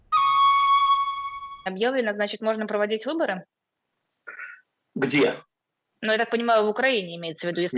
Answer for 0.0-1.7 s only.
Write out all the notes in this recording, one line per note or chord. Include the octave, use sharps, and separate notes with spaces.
D#6
C#6